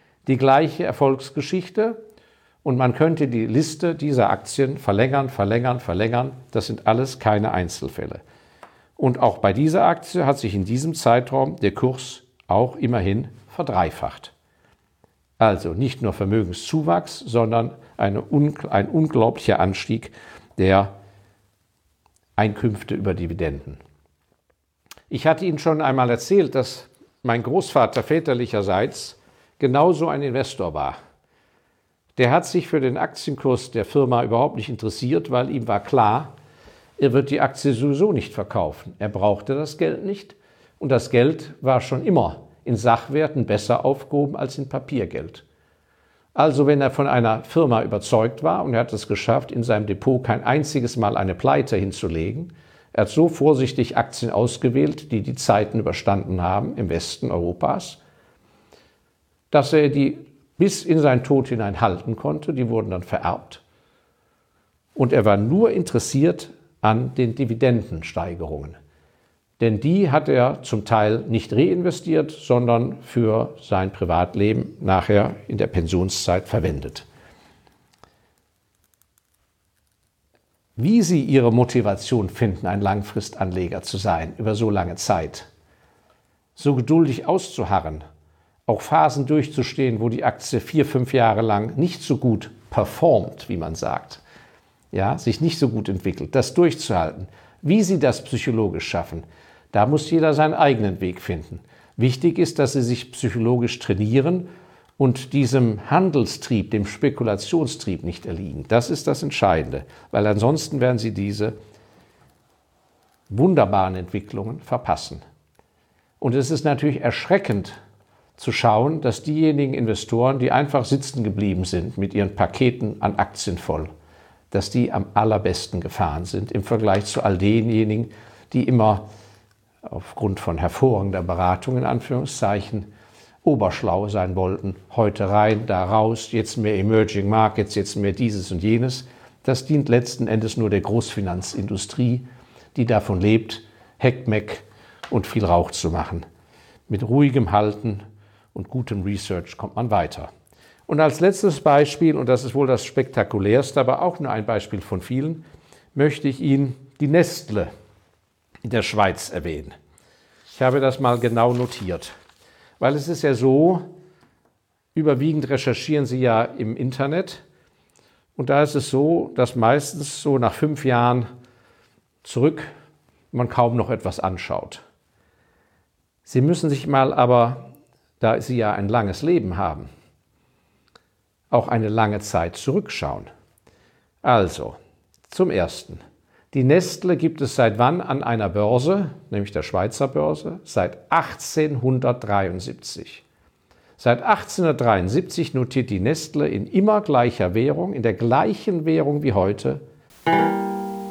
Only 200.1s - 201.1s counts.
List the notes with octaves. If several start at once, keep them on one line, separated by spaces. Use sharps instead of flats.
E3
G3
A#3